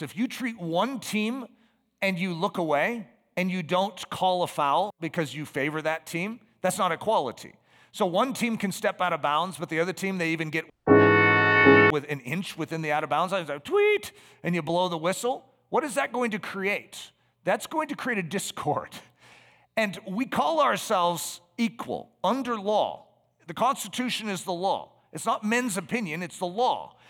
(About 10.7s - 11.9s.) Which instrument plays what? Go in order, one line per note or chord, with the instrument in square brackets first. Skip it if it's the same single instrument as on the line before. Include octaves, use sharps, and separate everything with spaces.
[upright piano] G#2 E3 G#3 C#4 G#4 [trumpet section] F#4 A4
[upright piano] G#2 E3 G#3 C#4 G#4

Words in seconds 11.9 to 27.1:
with an inch within the out of bounds line. Like, tweet, and you blow the whistle. What is that going to create? That's going to create a discord. And we call ourselves equal under law. The Constitution is the law. It's not men's opinion, it's the law.